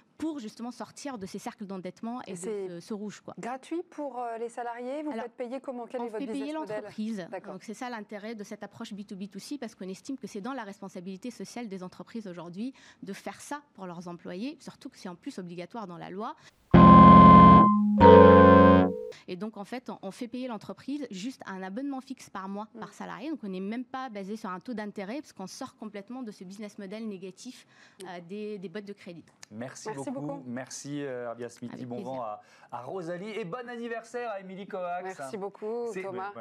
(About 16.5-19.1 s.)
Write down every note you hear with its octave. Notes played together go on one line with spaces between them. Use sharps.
C2 F2 F3 G#3 C6
F#2 A4 B4 C5 A#5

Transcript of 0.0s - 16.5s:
pour justement sortir de ces cercles d'endettement et, Et de ce, ce rouge. Quoi. Gratuit pour euh, les salariés? Vous Alors, faites payer comment? Quel on est votre fait payer business model? l'entreprise. Donc c'est ça l'intérêt de cette approche B2B2C parce qu'on estime que c'est dans la responsabilité sociale des entreprises aujourd'hui de faire ça pour leurs employés, surtout que c'est en plus obligatoire dans la loi.